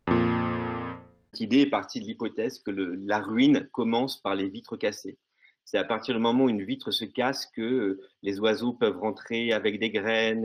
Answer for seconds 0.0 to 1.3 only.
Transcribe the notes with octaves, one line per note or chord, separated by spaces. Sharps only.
F2 A#2